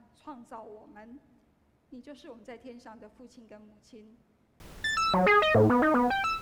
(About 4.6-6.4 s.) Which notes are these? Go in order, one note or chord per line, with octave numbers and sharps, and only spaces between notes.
A6
E6
F#3
G#4
D#5
A2
B3
D#4
B3
G5
E6